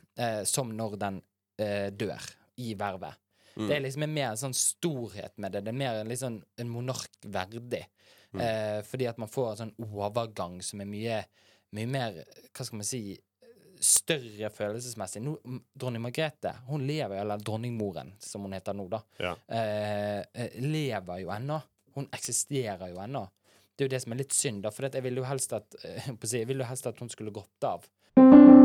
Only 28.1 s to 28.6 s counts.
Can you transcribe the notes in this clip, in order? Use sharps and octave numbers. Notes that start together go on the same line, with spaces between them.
C4
D4
C4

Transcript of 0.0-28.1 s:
eh, som når den eh, dør i vervet. Mm. Det er liksom en mer sånn storhet med det. Det er mer en sånn en monark verdig. Mm. Eh, fordi at man får en sånn overgang som er mye, mye mer Hva skal man si Større følelsesmessig. Nå, dronning Margrethe, hun lever, eller dronningmoren, som hun heter nå, da, Ja. eh, eh, lever jo ennå. Hun eksisterer jo ennå. Det er jo det som er litt synd, da. For jeg ville jo helst at, jeg ville jo helst at hun skulle gått av